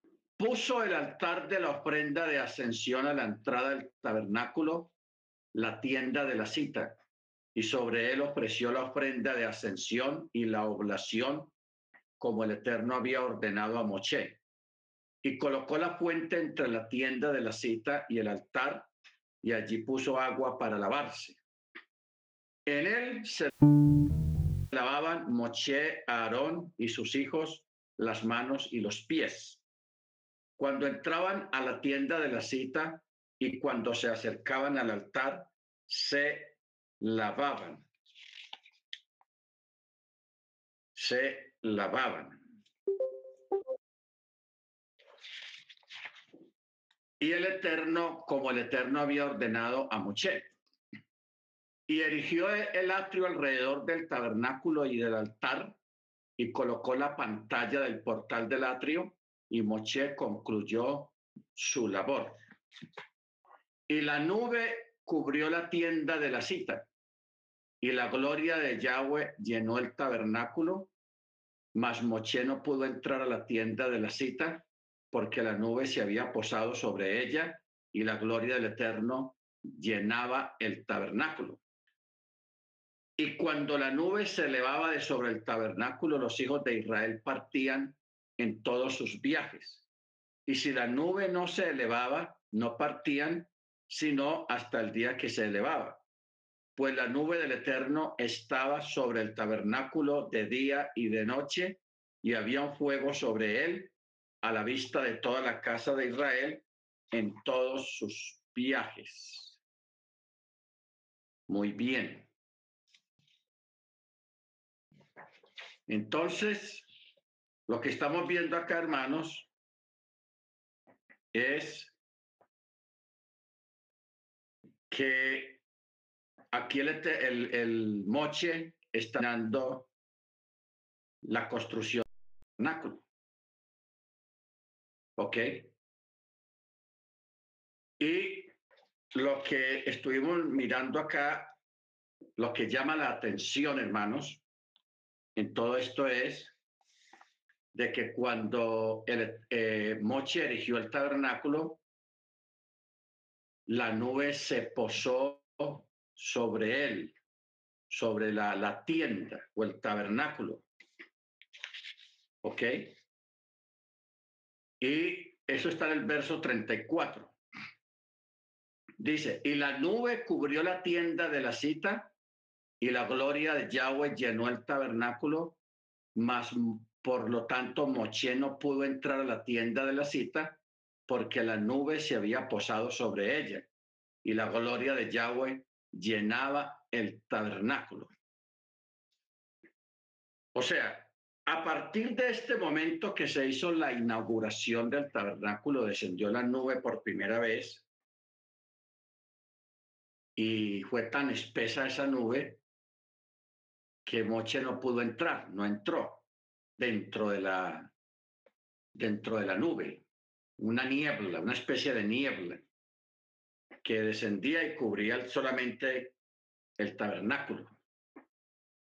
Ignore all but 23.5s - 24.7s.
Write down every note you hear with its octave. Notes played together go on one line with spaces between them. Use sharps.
D3 D4
E1
D#2
F#1